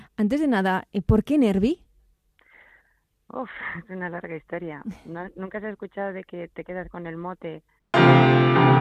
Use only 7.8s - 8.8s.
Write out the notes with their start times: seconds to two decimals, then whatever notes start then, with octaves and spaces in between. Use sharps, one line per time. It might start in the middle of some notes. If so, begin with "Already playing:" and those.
7.94 D2 C3 F3 F4
8.55 D2 C3 F3